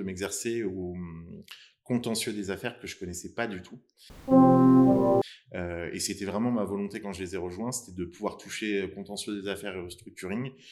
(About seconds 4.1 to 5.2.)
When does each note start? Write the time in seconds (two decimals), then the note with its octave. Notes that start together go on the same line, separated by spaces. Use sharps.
4.29 C3 F3 C4
4.86 A#2 F3 G3